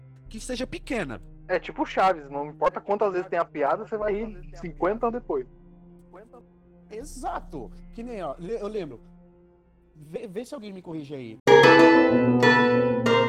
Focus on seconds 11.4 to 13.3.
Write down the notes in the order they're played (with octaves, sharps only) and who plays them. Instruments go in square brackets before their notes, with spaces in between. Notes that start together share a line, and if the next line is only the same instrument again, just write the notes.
[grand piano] C4 [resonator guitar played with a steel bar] G#4 A#4
[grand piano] E4 [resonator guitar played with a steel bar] A4 B4
[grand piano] E4 [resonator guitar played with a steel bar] A4 B4
[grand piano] C4
B2
B3
[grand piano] B3 [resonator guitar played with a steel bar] A4 B4
[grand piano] B2
C4
A#2
[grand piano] A#2 [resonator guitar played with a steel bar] A#4 C5